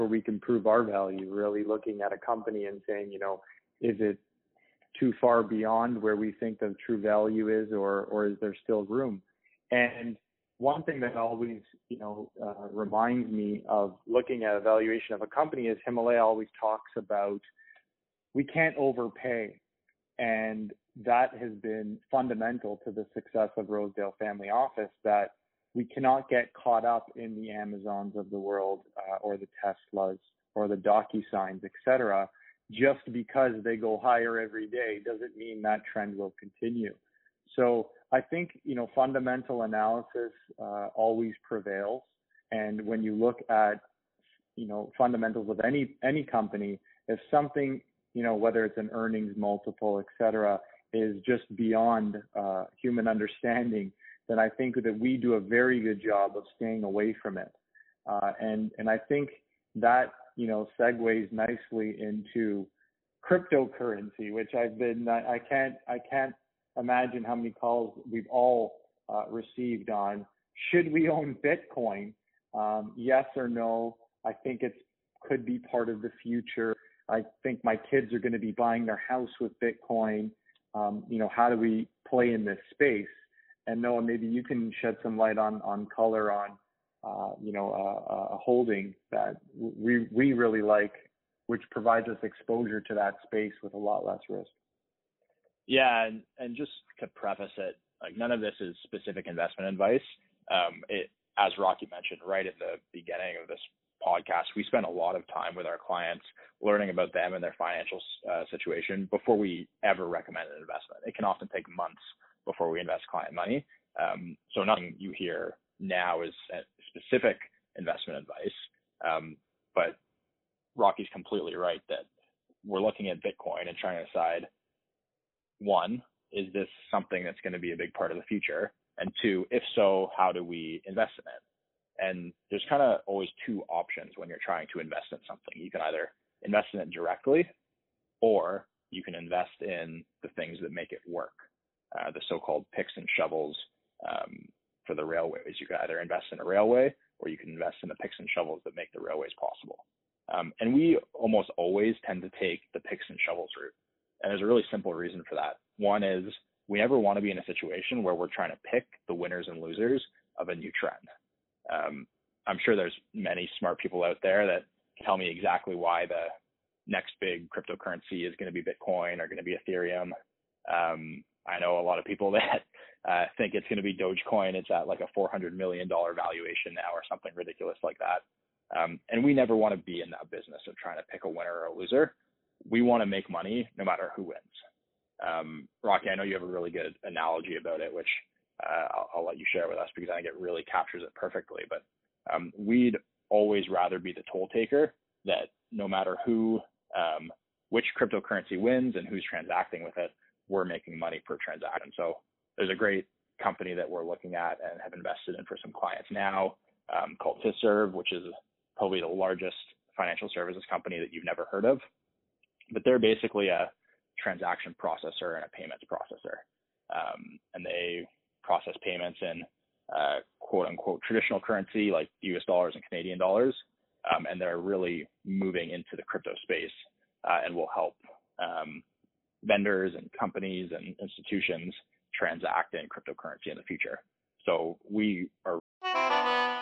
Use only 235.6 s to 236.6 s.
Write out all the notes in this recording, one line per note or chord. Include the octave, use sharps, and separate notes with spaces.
F#4
C4 E4
B3 D4
B3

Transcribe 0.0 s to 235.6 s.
where we can prove our value, really looking at a company and saying, you know, is it too far beyond where we think the true value is or, or is there still room? And one thing that always, you know, uh, reminds me of looking at evaluation of a company is Himalaya always talks about we can't overpay. And that has been fundamental to the success of Rosedale Family Office that we cannot get caught up in the Amazons of the world uh, or the Teslas or the DocuSigns, et cetera. Just because they go higher every day doesn't mean that trend will continue. So I think, you know, fundamental analysis uh, always prevails. And when you look at, you know, fundamentals of any, any company, if something, you know, whether it's an earnings multiple, et cetera, is just beyond uh, human understanding, then I think that we do a very good job of staying away from it. Uh, and and I think that you know segues nicely into cryptocurrency, which I've been I, I can't I can't imagine how many calls we've all uh, received on should we own Bitcoin? Um, yes or no? I think it's could be part of the future. I think my kids are going to be buying their house with Bitcoin. Um, you know, how do we play in this space? And Noah, maybe you can shed some light on on color on uh, you know a, a holding that we we really like, which provides us exposure to that space with a lot less risk. Yeah, and, and just to preface it, like none of this is specific investment advice. Um, it, as Rocky mentioned right at the beginning of this podcast, we spend a lot of time with our clients learning about them and their financial uh, situation before we ever recommend an investment. It can often take months before we invest client money. Um, so nothing you hear now is specific investment advice. Um, but Rocky's completely right that we're looking at Bitcoin and trying to decide one, is this something that's going to be a big part of the future? And two, if so, how do we invest in it? And there's kind of always two options when you're trying to invest in something. You can either invest in it directly or you can invest in the things that make it work, uh, the so-called picks and shovels um, for the railways. You can either invest in a railway or you can invest in the picks and shovels that make the railways possible. Um, and we almost always tend to take the picks and shovels route. And there's a really simple reason for that. One is we never want to be in a situation where we're trying to pick the winners and losers of a new trend. Um, I'm sure there's many smart people out there that tell me exactly why the next big cryptocurrency is going to be Bitcoin or going to be Ethereum. Um, I know a lot of people that uh, think it's going to be Dogecoin. It's at like a $400 million valuation now or something ridiculous like that. Um, and we never want to be in that business of trying to pick a winner or a loser. We want to make money no matter who wins. Um, Rocky, I know you have a really good analogy about it, which uh, I'll, I'll, let you share with us because I think it really captures it perfectly. But um, we'd always rather be the toll taker that no matter who, um, which cryptocurrency wins and who's transacting with it, we're making money per transaction. So there's a great company that we're looking at and have invested in for some clients now um, called Fiserv, which is probably the largest financial services company that you've never heard of, but they're basically a transaction processor and a payments processor. Um, and they process payments in uh, quote unquote traditional currency like US dollars and Canadian dollars. Um, and they're really moving into the crypto space uh, and will help um, vendors and companies and institutions transact in cryptocurrency in the future. So we are